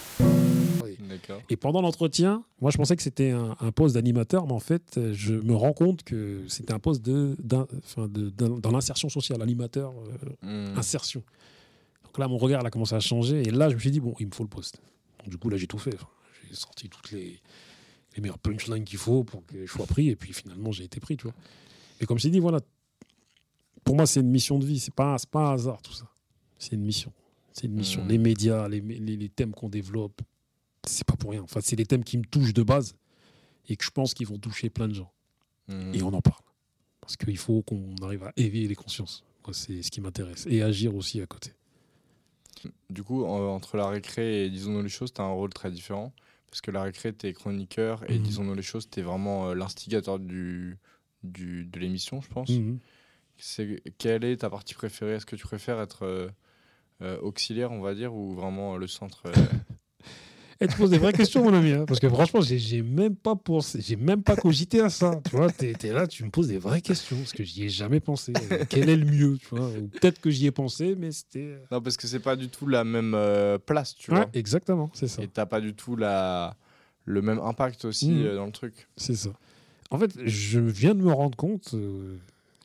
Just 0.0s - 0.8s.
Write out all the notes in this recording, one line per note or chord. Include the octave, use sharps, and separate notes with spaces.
B2 D#3 F3 F4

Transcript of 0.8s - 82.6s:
Et, et pendant l'entretien, moi je pensais que c'était un, un poste d'animateur, mais en fait, je me rends compte que c'était un poste de, de- dans l'insertion sociale, animateur, euh, Mhm. insertion. Donc là, mon regard il a commencé à changer. Et là, je me suis dit, bon, il me faut le poste. Donc, du coup, là, j'ai tout fait. J'ai sorti toutes les, les meilleures punchlines qu'il faut pour que je sois pris. Et puis finalement, j'ai été pris, tu vois. Mais comme je t'ai dit, voilà, pour moi, c'est une mission de vie. C'est pas, c'est pas un hasard, tout ça. C'est une mission. C'est une mission. Mhm. Les médias, les, les, les thèmes qu'on développe, c'est pas pour rien. Enfin, c'est des thèmes qui me touchent de base et que je pense qu'ils vont toucher plein de gens. Mhm. Et on en parle. Parce qu'il faut qu'on arrive à éveiller les consciences. C'est ce qui m'intéresse. Et agir aussi à côté. Du coup, en- entre la récré et Disons-nous les choses, tu as un rôle très différent. Parce que la récré, tu es chroniqueur et Mhm. Disons-nous les choses, tu es vraiment euh, l'instigateur du, du, de l'émission, je pense. Mhm. C'est Quelle est ta partie préférée? Est-ce que tu préfères être euh, euh, auxiliaire, on va dire, ou vraiment le centre Et tu poses des vraies questions, mon ami. hein, parce que franchement, j'ai même pas pensé, j'ai même pas cogité à ça. Tu vois, t'es es là, tu me poses des vraies questions parce que j'y ai jamais pensé. Euh, Quel est le mieux, tu vois? Peut-être que j'y ai pensé, mais c'était. euh, Non, parce que c'est pas du tout la même euh, place, tu Ouais, vois. exactement, c'est ça. Et t'as pas du tout la... le même impact aussi euh, dans le truc. C'est ça. En fait, je viens de me rendre compte. euh,